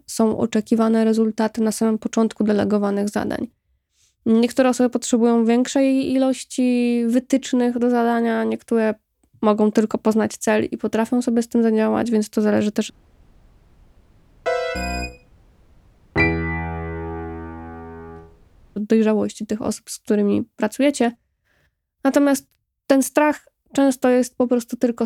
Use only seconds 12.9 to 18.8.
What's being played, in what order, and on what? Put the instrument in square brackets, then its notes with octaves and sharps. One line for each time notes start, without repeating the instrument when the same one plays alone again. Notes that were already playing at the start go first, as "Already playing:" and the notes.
[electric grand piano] B4 C5 F5 [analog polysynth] E5
[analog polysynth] B1 D#7
[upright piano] E2 B6 D7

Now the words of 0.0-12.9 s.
są oczekiwane rezultaty na samym początku delegowanych zadań. Niektóre osoby potrzebują większej ilości wytycznych do zadania, niektóre mogą tylko poznać cel i potrafią sobie z tym zadziałać, więc to zależy też